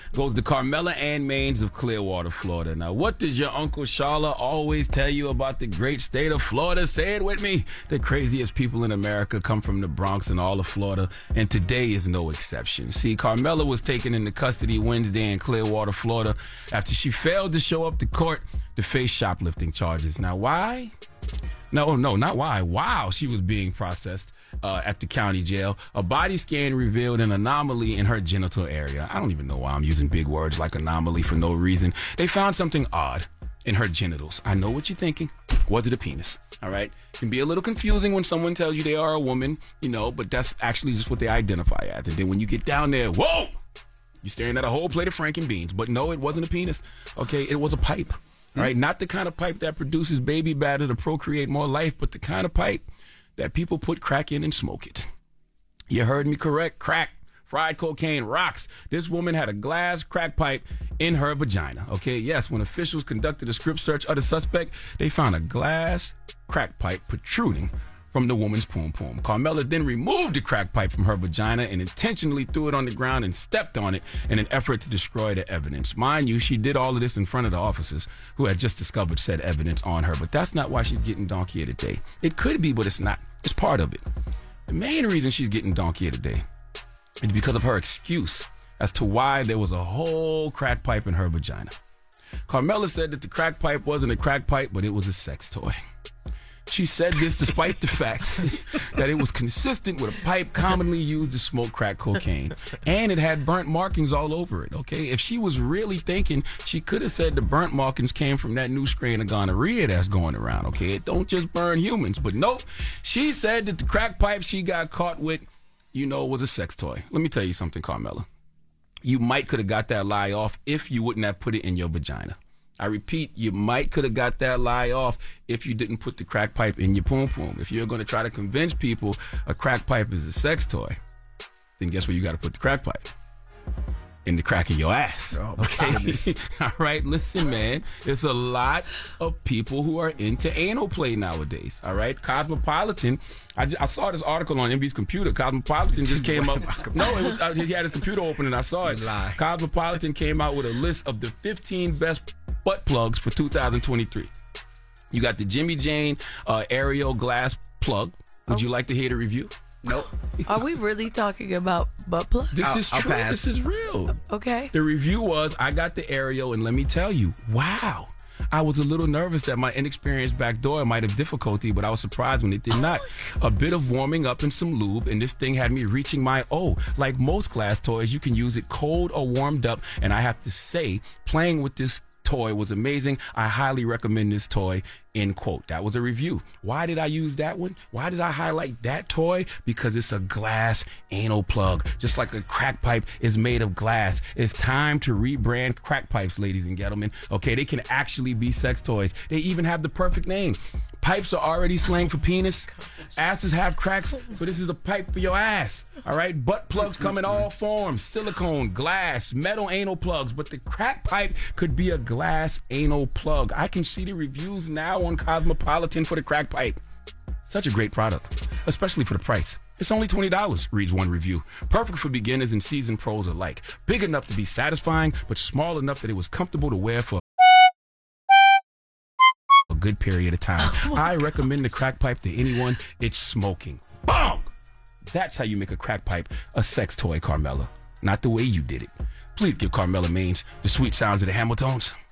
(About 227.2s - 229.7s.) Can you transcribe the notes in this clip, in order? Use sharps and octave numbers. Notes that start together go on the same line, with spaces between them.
F#5
G5
C6
C#6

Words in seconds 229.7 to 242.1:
a good period of time. Oh I recommend the crack pipe to anyone. It's smoking. Bong! That's how you make a crack pipe a sex toy, Carmela. Not the way you did it. Please give Carmela Maines the sweet sounds of the Hamiltones.